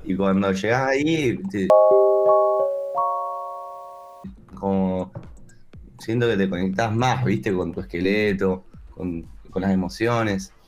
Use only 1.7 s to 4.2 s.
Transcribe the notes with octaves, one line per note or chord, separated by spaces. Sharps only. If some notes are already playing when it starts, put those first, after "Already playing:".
Already playing: G4 C5 D#5 G#5 C#6
G4
C5 D#5 G#5 C#6
C#5
F5 A#5 C#6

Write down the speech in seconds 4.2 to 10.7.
como siento que te conectás más, ¿viste? Con tu esqueleto, con, con las emociones.